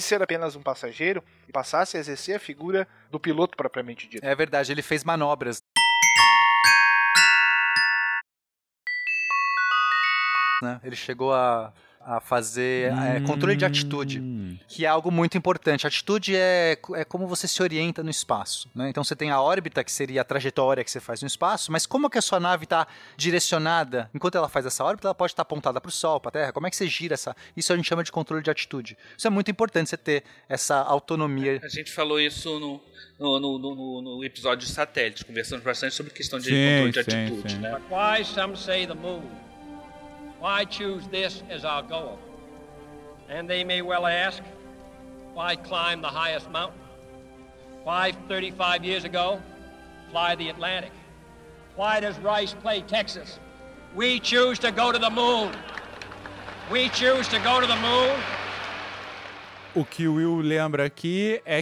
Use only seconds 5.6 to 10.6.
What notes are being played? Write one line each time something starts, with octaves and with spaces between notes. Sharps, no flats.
A#5 B6 G7
C7 C#7
A#5 C#6 A6 A#6 F7
G6 G#6 C#7 D#7
F6 F#6 A6 B6 E7 F7
A6
B6
E7
C#6
F#6
D#6
A#6
C#7
C#6